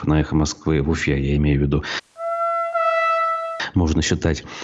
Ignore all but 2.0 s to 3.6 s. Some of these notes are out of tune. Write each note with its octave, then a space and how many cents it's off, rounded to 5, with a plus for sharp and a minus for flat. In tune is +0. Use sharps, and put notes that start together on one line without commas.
E5 +40
E5 +0